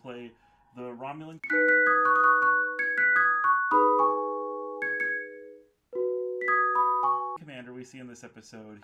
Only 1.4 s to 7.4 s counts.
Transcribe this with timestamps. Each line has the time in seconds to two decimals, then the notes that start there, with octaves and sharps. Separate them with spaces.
1.44 C#7
1.50 D#4 B4 F#6 B6
1.68 F#6 B6
1.86 D#6 G#6
2.05 C#6 F#6
2.16 D#6
2.24 C#6 F#6
2.42 C#6 F#6
2.79 G#6 C#7
2.98 F#6 B6
3.16 D#6 G#6
3.44 C#6 F#6
3.71 D#4 G#4 B4 B5 D#6
3.99 G#5 C#6
4.82 G#6 C#7
5.00 G#6 C#7
5.93 F#4 B4
6.41 B6
6.48 D#6 G#6
6.75 B5 D#6
7.03 G#5 C#6